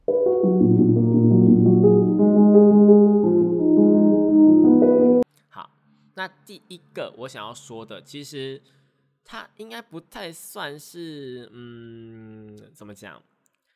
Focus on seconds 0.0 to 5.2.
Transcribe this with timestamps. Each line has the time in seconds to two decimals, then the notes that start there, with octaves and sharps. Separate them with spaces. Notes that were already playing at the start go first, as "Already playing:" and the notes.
0.08 B4
0.26 F#4
0.43 F#3
0.60 A#2
0.78 A#2
0.96 A#3
1.14 A#2
1.31 F#3
1.48 A#2
1.66 F#3
1.83 G#4
2.01 D#4
2.19 G#3
2.36 G#3
2.54 G#4
2.71 G#3
2.88 G#4
3.06 G#4
3.23 F3
3.41 F3
3.59 D#4
3.77 G#3
3.94 D#4
4.11 G#3
4.28 D#4
4.46 F3
4.64 B3
4.82 B4
4.99 B3